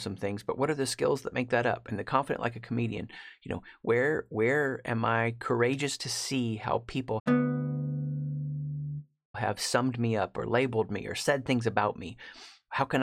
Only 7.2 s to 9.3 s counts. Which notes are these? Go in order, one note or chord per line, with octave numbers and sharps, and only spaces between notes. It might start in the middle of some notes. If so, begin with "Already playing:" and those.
D2 B3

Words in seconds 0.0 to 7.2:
some things, but what are the skills that make that up? And the confident like a comedian, you know, where where am I courageous to see how people